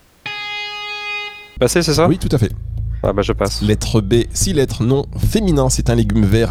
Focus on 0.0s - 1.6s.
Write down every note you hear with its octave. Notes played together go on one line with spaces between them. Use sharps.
G#4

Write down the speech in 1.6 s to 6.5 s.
passer, c'est ça? Oui, tout à fait. Ah bah je passe. Lettre B, 6 lettres, non féminin. C'est un légume vert